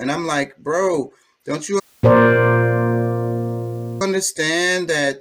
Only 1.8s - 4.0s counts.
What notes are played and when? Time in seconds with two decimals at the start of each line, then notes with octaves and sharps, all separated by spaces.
2.03 A#2 A#4 C5 D5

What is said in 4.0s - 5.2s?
understand that